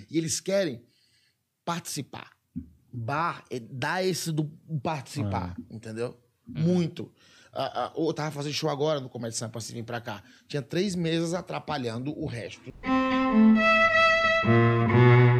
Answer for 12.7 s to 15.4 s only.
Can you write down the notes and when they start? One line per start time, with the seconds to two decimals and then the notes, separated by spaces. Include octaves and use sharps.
12.85 C4
13.29 A3
13.58 E5
13.91 E5
14.44 A#2
14.90 B2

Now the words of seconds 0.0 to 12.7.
E eles querem participar. Bar é, dá esse do participar, entendeu? Muito. Ah, ah, eu tava fazendo show agora no Comédia Sampa, assim, vir pra cá. Tinha três mesas atrapalhando o resto